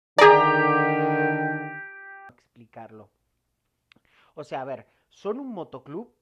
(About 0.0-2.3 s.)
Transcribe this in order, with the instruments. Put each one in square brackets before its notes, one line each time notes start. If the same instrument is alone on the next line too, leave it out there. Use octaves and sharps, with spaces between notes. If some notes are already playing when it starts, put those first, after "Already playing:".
[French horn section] D3 D#3 [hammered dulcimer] G4 A#5 [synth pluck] G#4 D5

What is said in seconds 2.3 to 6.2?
explicarlo? O sea, a ver, son un motoclub,